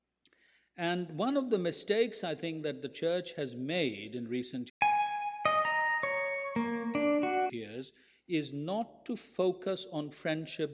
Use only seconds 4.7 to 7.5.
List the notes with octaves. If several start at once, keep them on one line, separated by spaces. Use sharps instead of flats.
G#5
D#5
A#5
C#5
A#3
D4
F#4